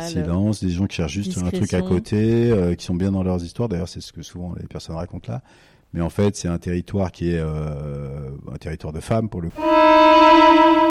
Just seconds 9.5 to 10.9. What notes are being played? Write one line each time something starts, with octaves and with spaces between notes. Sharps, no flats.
D#4 E4